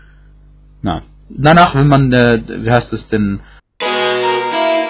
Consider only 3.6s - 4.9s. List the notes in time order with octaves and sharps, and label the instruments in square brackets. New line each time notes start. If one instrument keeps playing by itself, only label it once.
[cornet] G#3 [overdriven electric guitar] F#4 B4
[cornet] A#4
[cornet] A#3 [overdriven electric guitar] E4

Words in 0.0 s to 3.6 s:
Na. Danach, wenn man, äh, wie heißt es, den